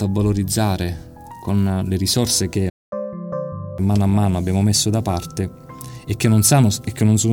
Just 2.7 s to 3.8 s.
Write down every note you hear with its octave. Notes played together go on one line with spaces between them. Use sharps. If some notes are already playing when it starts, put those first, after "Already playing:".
G#3 C5 D5
F3
D3 C5 D5
G2